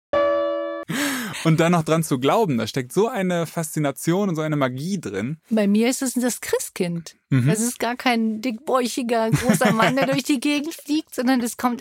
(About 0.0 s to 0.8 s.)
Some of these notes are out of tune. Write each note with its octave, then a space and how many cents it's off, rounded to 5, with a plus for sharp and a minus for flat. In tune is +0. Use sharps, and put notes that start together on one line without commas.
E4 +0 D5 -40